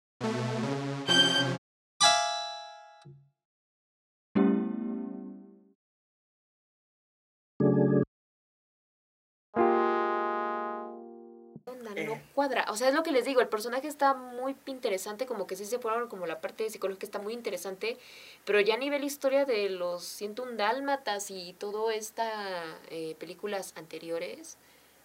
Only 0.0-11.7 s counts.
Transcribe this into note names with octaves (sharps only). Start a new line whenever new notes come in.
B2 A3
C#3
C3 F3 C#4 G6
E5 F5 G#5 B5 D6
G3 A3 B3 C#4 E4 G4
C#3 F#3 A3 D4 G#4
G#3 A#3 F4 G4